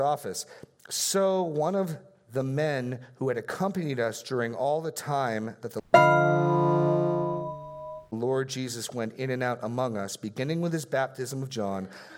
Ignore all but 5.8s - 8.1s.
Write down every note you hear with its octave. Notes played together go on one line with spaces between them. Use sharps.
D3 F3 D#5 F5 B5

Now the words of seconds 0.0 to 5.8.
office. So one of the men who had accompanied us during all the time that the